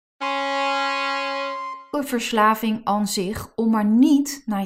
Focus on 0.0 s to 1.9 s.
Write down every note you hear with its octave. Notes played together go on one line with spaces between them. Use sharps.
C#4 C6